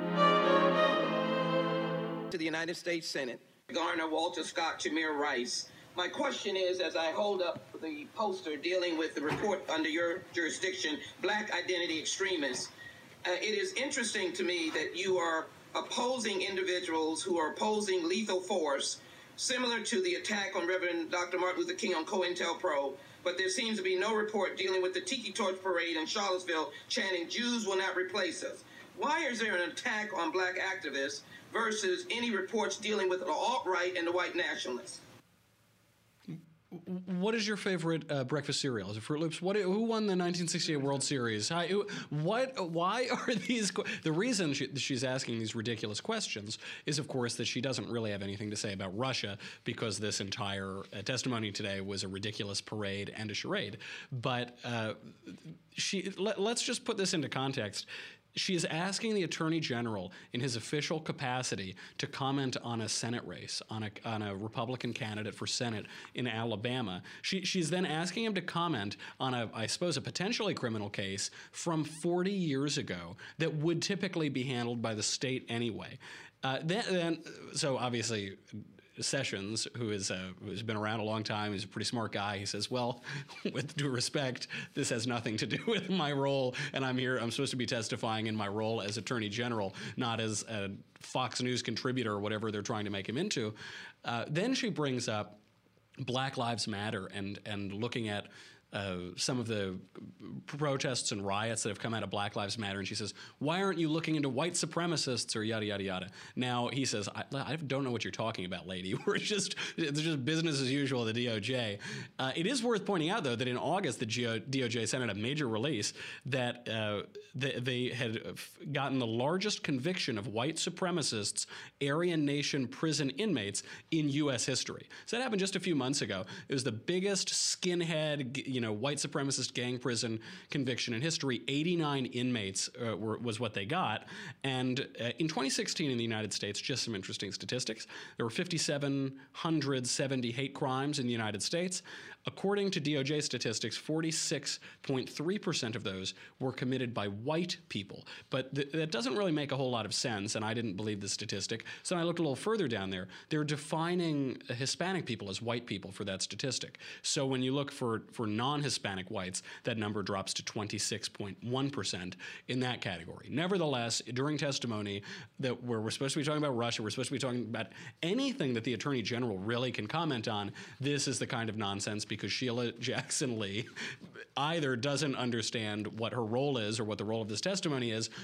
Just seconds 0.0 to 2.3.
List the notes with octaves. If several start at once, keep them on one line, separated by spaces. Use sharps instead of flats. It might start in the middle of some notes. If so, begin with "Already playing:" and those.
Already playing: F3 G#3 C4 D#4
D5
C#5
D#5
E3 A3 C4 C5